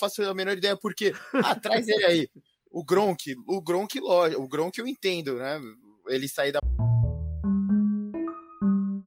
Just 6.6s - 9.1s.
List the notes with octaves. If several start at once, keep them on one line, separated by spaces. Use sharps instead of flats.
B1
A#2
D#2
G3
G#3
E4
D#6
G3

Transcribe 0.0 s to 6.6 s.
faço a menor ideia por quê. Ah, traz ele aí. O Gronk, o Gronk, lógico, o Gronk eu entendo, né? Ele sair da